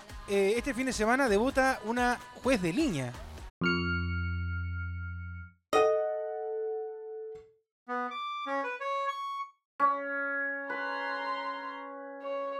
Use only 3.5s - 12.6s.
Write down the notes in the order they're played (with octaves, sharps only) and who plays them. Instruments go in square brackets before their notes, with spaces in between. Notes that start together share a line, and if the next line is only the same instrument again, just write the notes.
[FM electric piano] F2 F6 C#7
[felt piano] A4 F#5 [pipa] D#5
[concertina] B3
D6
C#4
B4
C#5
C#6
[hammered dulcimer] C#4
[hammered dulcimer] B4 [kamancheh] A#5 C6
[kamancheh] C#5